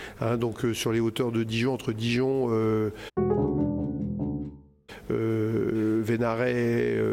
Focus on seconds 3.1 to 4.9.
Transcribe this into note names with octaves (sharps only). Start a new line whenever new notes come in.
E1 F#4
G#4
D2 C#3
F#4
E1 D4
D2 C#3
E1
D2 C#3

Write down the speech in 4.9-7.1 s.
Vénaret,